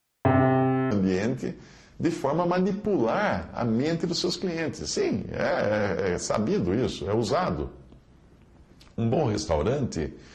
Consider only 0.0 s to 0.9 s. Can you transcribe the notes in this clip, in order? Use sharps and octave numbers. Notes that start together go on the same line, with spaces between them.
C3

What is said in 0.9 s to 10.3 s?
ambiente de forma a manipular a mente dos seus clientes. Sim, é, é, é sabido isso, é usado. Um bom restaurante,